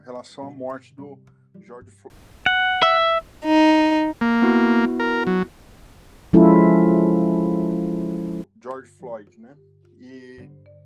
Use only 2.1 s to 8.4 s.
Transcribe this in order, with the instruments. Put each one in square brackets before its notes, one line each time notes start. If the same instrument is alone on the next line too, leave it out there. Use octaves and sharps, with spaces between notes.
[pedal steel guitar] F#5
[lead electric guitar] E5
[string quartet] D#4
[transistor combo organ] A#3
[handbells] B3 E4 F#4
[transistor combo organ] A#4
F#3
[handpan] F3 G#3 C#4 E4 F4 A4